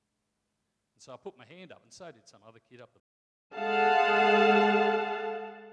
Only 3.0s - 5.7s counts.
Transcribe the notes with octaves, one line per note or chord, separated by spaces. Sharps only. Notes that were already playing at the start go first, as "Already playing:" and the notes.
G#3 G#4 A4 F5 F#5 A5